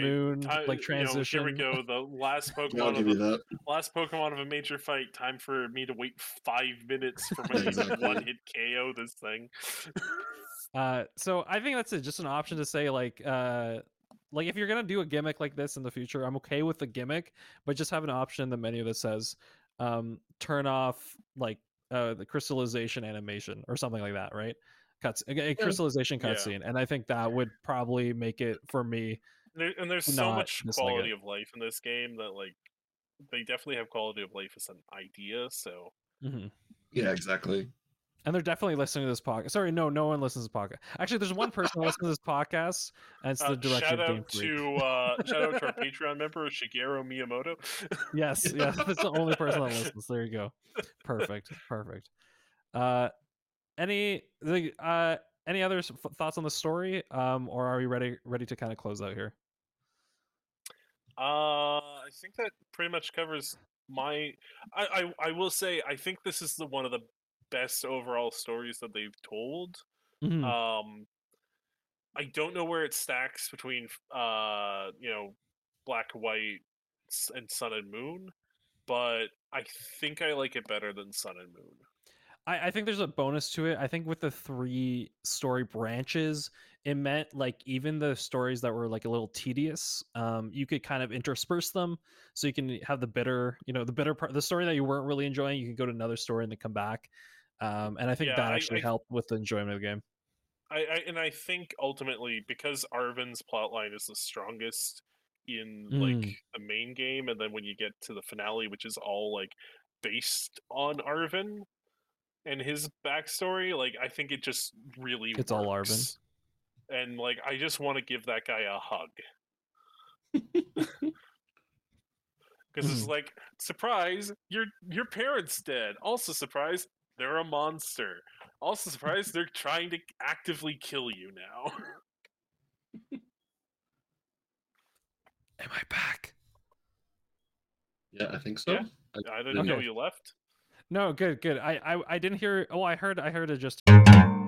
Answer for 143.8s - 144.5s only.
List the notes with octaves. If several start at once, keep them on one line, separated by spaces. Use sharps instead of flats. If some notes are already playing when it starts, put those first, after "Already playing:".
G#2
G#2
F#2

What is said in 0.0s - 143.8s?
Moon Ti- like transition. You know, here we go. The last Pokemon give of a, last Pokemon of a major fight. Time for me to wait five minutes for my Exactly. one hit KO this thing. Uh, so I think that's it. Just an option to say like, uh, like if you're gonna do a gimmick like this in the future, I'm okay with the gimmick, but just have an option in the menu that says, um, turn off like uh the crystallization animation or something like that, right? Cuts a, a crystallization Yeah. cutscene, and I think that would probably make it for me. There, and there's so much dislike it. quality of life in this game that like they definitely have quality of life as an idea. So Mhm. Yeah, exactly. And they're definitely listening to this podcast. Sorry, no, no one listens to this podcast. Actually, there's one person who listens to this podcast, and it's uh, the director shout of Game out Freak. to uh, shout out to our Patreon member Shigeru Miyamoto. yes, yes, that's the only person that listens. There you go. Perfect, perfect. Uh, any the uh any other thoughts on the story? Um, or are we ready ready to kind of close out here? Uh, I think that pretty much covers my. I, I I will say I think this is the one of the best overall stories that they've told. Mhm. Um, I don't know where it stacks between uh you know Black White and Sun and Moon, but I think I like it better than Sun and Moon. I, I think there's a bonus to it. I think with the three story branches, it meant like even the stories that were like a little tedious, um, you could kind of intersperse them, so you can have the bitter, you know, the bitter part, the story that you weren't really enjoying. You can go to another story and then come back, um, and I think Yeah, that I- actually I- helped with the enjoyment of the game. I, I and I think ultimately because Arven's plotline is the strongest in Mm. like the main game, and then when you get to the finale, which is all like based on Arven and his backstory, like I think it just really It's all Arven, And like I just want to give that guy a hug. Because it's Hmm. like, surprise, your your parents dead. Also surprise, they're a monster. Also surprise, they're trying to actively kill you now. Am I back? Yeah, I think so. Yeah. I didn't know you left. No, good, good. I, I, I didn't hear. Oh, I heard, I heard a gist